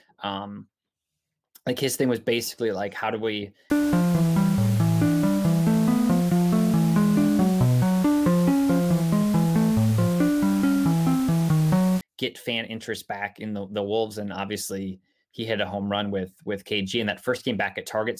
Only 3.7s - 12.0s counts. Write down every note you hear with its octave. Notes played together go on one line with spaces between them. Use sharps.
D4
F3
E3
G3
A2
E3
D4
G3
E3
A3
B3
F3
F3
A3
E3
G#3
D4
F#3
B2
F#3
D4
F3
C#4
F3
E3
G#3
E3
A3
A2
F3
D4
G3
C#4
E3
C4
E3
D#3
F#3